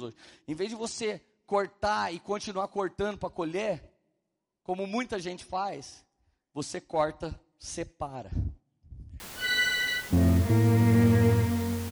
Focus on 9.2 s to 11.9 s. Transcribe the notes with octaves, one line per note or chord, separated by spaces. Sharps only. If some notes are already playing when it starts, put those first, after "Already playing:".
F#6 B6
F2 A2
F#2 A2 A#3